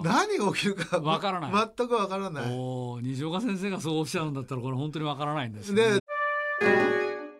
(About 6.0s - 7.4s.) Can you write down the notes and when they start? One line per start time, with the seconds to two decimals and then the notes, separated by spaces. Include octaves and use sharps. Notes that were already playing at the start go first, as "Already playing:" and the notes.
6.09 D5
6.61 G3 G#3 A#3 F#4 G#4
6.80 D4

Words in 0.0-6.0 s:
何が起きるかわからない。全くわからない。お西岡先生がそうおっしゃるんだったらこれ本当にわからないんですね。